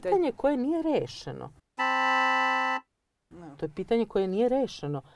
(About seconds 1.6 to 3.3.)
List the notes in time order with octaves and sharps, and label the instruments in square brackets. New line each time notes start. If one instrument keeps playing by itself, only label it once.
[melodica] C4 A5 B5